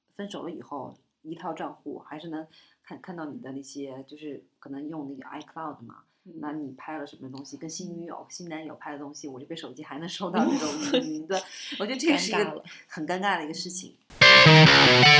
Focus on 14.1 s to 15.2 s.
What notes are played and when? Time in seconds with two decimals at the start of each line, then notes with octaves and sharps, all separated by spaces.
14.22 C5 D5
14.46 D#3
14.66 C#2
14.87 B2
15.04 A4 F#5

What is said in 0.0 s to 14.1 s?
分手了以后一套账户，还是能 看看到你的那些，就是可能用那个 iCloud 嘛，嗯那你拍了什么东西，跟新女友、新男友拍的东西，我这边手机还能收到那种云端，我觉得这个是一个很尴尬的一个事情。